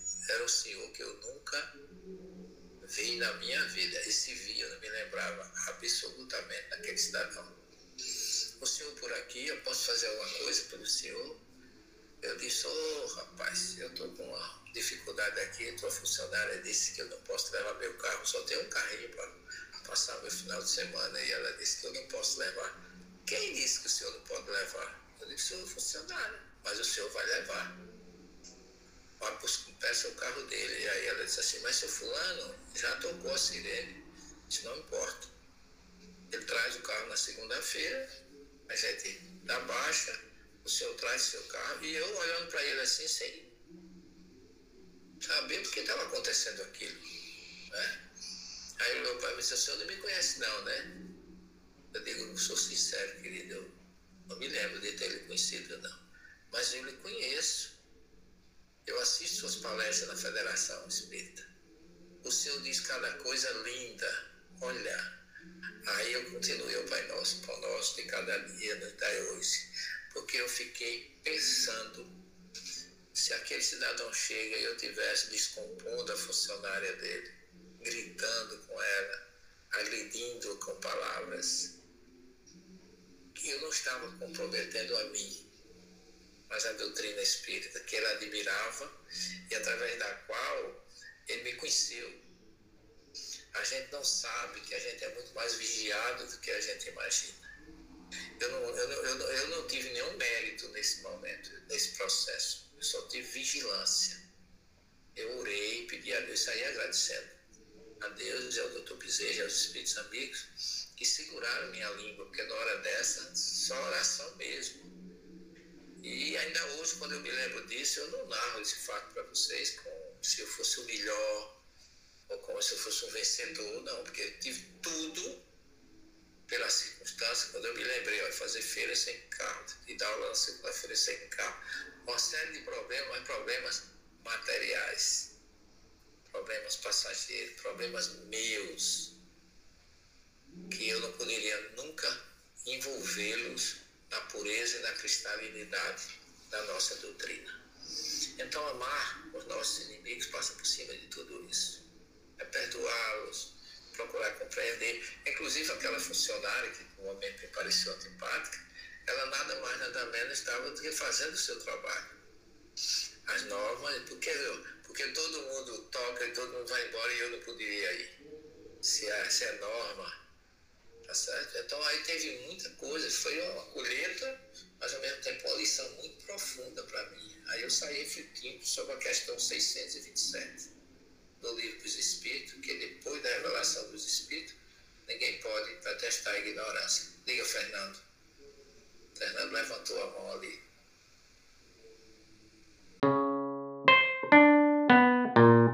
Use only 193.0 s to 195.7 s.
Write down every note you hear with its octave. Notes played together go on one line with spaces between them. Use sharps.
C#3
C5
D4
B3
A#2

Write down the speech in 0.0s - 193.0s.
era o senhor que eu nunca vi na minha vida. Esse vi, eu não me lembrava absolutamente daquele cidadão. O senhor por aqui, eu posso fazer alguma coisa pelo senhor? Eu disse, ô oh, rapaz, eu estou com uma dificuldade aqui, tua funcionária disse que eu não posso levar meu carro, só tenho um carrinho para passar meu final de semana e ela disse que eu não posso levar. Quem disse que o senhor não pode levar? Eu disse, senhor é funcionário, mas o senhor vai levar. Vai peça o carro dele. E aí ela disse assim, mas seu fulano já tocou a sirene. Isso não importa. Ele traz o carro na segunda-feira, a gente dá baixa, o senhor traz seu carro, e eu olhando para ele assim, sem saber por que estava acontecendo aquilo. Né? Aí meu pai me disse, senhor não me conhece não, né? Eu digo, sou sincero, querido, eu não me lembro de ter lhe conhecido, não. Mas eu lhe conheço. Eu assisto suas palestras na Federação Espírita. O Senhor diz cada coisa linda. Olha, aí eu continuei o Pai Nosso, Pão Nosso de cada dia, nos dai hoje. Porque eu fiquei pensando se aquele cidadão chega e eu tivesse descompondo a funcionária dele, gritando com ela, agredindo com palavras, que eu não estava comprometendo a mim, mas a doutrina espírita que ele admirava e através da qual ele me conheceu. A gente não sabe que a gente é muito mais vigiado do que a gente imagina. Eu não, eu não, eu não, eu não tive nenhum mérito nesse momento, nesse processo. Eu só tive vigilância. Eu orei, pedi a Deus, saí agradecendo a Deus e ao doutor Bezerra e aos Espíritos Amigos que seguraram minha língua, porque na hora dessa, só oração mesmo. E ainda hoje, quando eu me lembro disso, eu não narro esse fato para vocês como se eu fosse o melhor ou como se eu fosse um vencedor, não, porque eu tive tudo pela circunstância. Quando eu me lembrei, ó, fazer feira sem carro, e dar aula na segunda-feira sem carro, uma série de problemas, mas problemas materiais, problemas passageiros, problemas meus que eu não poderia nunca envolvê-los na pureza e na cristalinidade da nossa doutrina. Então, amar os nossos inimigos passa por cima de tudo isso. É perdoá-los, procurar compreender. Inclusive, aquela funcionária que no momento me pareceu antipática, ela nada mais, nada menos estava do que fazendo o seu trabalho. As normas, porque, porque todo mundo toca e todo mundo vai embora e eu não poderia ir. Se é, se é norma, Tá certo? Então aí teve muita coisa, foi uma colheita, mas ao mesmo tempo uma lição muito profunda para mim. Aí eu saí refletindo sobre a questão 627 do livro dos Espíritos, que depois da revelação dos Espíritos, ninguém pode atestar a ignorância. Diga, Fernando. Fernando levantou a mão ali.